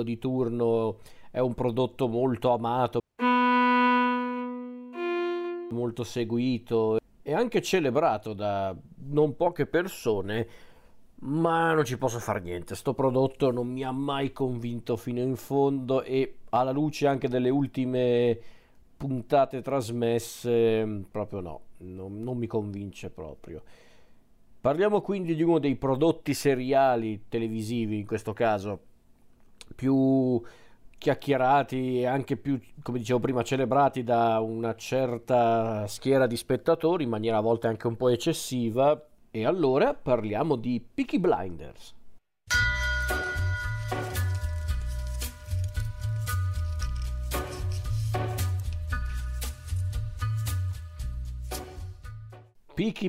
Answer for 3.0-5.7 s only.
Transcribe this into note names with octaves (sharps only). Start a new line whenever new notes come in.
B3
F4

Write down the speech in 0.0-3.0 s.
di turno è un prodotto molto amato,